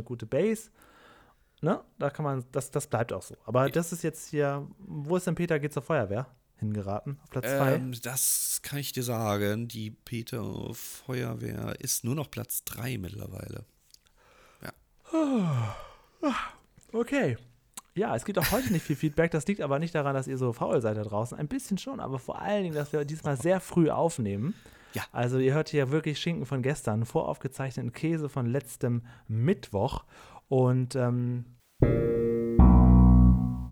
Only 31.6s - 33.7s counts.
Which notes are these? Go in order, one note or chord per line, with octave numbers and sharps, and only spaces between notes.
A#2
B1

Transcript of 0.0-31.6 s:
gute Base. Ne? Da kann man, das, das bleibt auch so. Aber ja. das ist jetzt hier, wo ist denn Peter, geht zur Feuerwehr? Hingeraten, auf Platz 2? Ähm, das kann ich dir sagen. Die Peter Feuerwehr ist nur noch Platz 3 mittlerweile. Ja. Okay. Ja, es gibt auch heute nicht viel Feedback. Das liegt aber nicht daran, dass ihr so faul seid da draußen. Ein bisschen schon, aber vor allen Dingen, dass wir diesmal sehr früh aufnehmen. Ja. Also ihr hört hier wirklich Schinken von gestern, voraufgezeichneten Käse von letztem Mittwoch. Und ähm,